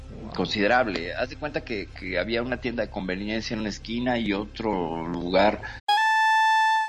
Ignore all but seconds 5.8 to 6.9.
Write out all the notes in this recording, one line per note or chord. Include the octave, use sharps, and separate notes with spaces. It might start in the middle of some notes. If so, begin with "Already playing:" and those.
G#5
A5